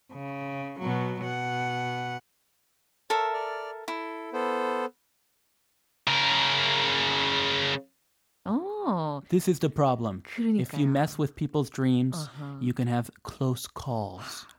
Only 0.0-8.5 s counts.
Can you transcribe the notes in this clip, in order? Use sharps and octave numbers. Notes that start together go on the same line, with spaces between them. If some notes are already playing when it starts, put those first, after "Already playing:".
C#3
B2 F#3
B2 F#5
A4 A#4 C#5 E5
D5 F6
E4 A4
B3 A4 C5
C#3 A#4